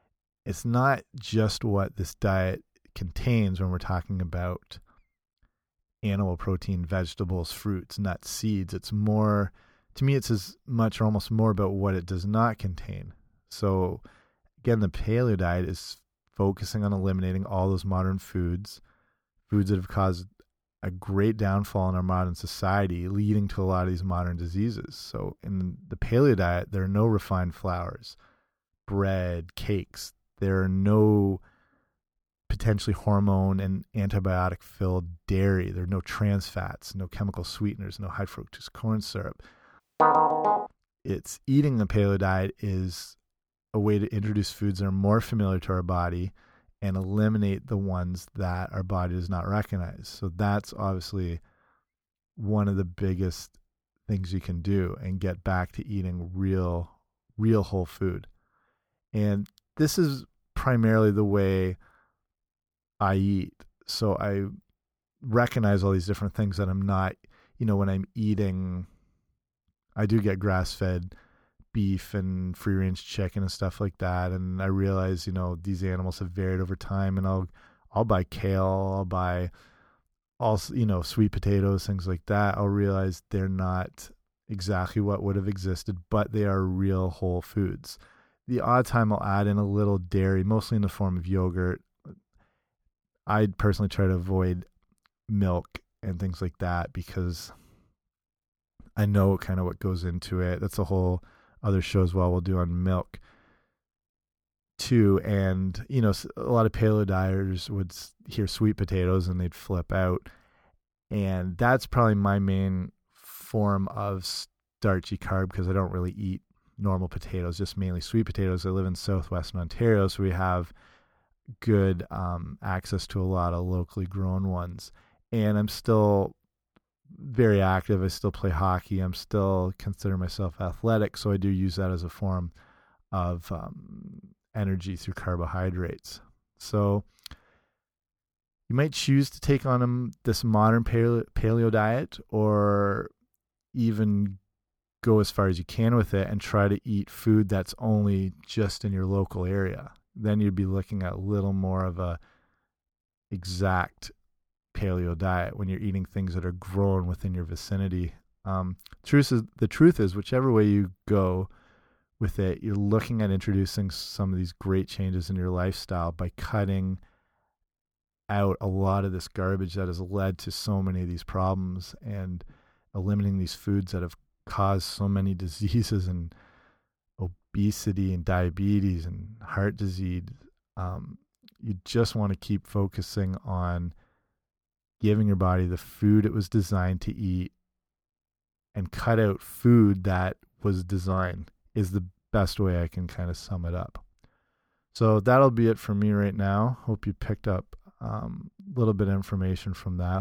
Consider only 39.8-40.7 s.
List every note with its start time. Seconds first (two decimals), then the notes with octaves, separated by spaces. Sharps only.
40.00 D#3 B3
40.15 D#3
40.30 D#3
40.45 G#3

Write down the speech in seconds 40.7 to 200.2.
It's eating the paleo diet is a way to introduce foods that are more familiar to our body and eliminate the ones that our body does not recognize. So that's obviously one of the biggest things you can do and get back to eating real real whole food. And this is primarily the way I eat. So I recognize all these different things that I'm not, you know, when I'm eating I do get grass fed beef and free range chicken and stuff like that. And I realize, you know, these animals have varied over time and I'll I'll buy kale, I'll buy also you know sweet potatoes things like that. I'll realize they're not exactly what would have existed but they are real whole foods the odd time i'll add in a little dairy mostly in the form of yogurt i personally try to avoid milk and things like that because i know kind of what goes into it that's a whole other show as well we'll do on milk too. And, you know, a lot of paleo dieters would hear sweet potatoes and they'd flip out. And that's probably my main form of starchy carb because I don't really eat normal potatoes, just mainly sweet potatoes. I live in southwestern Ontario, so we have good um, access to a lot of locally grown ones. And I'm still very active. I still play hockey. I'm still consider myself athletic, so I do use that as a form of um, energy through carbohydrates. So you might choose to take on um, this modern paleo, paleo diet or even go as far as you can with it and try to eat food that's only just in your local area. Then you'd be looking at a little more of a exact paleo diet when you're eating things that are grown within your vicinity. Um, truth is, the truth is, whichever way you go, with it, you're looking at introducing some of these great changes in your lifestyle by cutting out a lot of this garbage that has led to so many of these problems and eliminating these foods that have caused so many diseases and obesity and diabetes and heart disease. Um, you just want to keep focusing on giving your body the food it was designed to eat and cut out food that was designed is the best way I can kind of sum it up. So that'll be it for me right now. Hope you picked up um, a little bit of information from that.